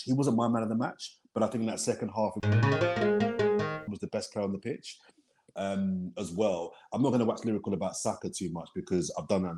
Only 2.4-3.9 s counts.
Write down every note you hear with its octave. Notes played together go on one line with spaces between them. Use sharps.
G#2
A#2
C#3
D#3
F3
A#3
G#3
A#3
G#3
D#3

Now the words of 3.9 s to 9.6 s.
was the best player on the pitch um, as well. I'm not going to wax lyrical about Saka too much because I've done that in